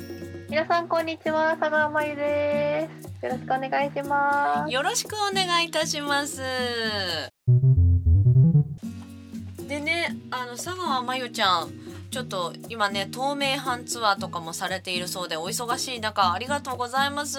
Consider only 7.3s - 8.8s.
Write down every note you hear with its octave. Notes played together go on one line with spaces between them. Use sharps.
B2
C3
F2
E2
G2
B2
C3
E3
D3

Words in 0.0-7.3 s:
皆さんこんにちは佐川真由ですよろしくお願いしますよろしくお願いいたします。